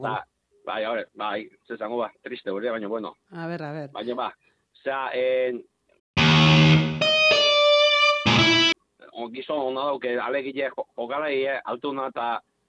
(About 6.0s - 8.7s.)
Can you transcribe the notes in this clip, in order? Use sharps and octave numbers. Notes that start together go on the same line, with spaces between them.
D#2
D#5
D5
A#2 G#3
E4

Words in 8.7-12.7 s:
on, gizon hona dauke, alegile, jo- jokalai, eh, altuna, eta